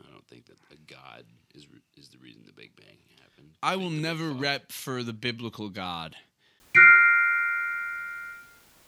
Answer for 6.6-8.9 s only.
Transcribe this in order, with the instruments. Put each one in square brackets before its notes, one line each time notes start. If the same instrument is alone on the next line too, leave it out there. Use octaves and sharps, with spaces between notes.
[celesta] F6 F#6 A#6 C7 D7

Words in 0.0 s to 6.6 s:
I don't think that a god is is the reason the Big Bang happened. I will think the Big never rep for the biblical God.